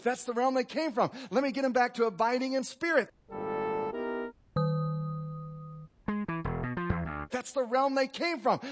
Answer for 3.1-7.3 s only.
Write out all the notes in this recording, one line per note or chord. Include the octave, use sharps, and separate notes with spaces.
G#1 A#2 G3 A4
B3 D#4 E4 G4 A#4
D#3 D#6
G#3
E3
E1
B2
F3
E2
D2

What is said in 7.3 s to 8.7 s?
That's the realm they came from.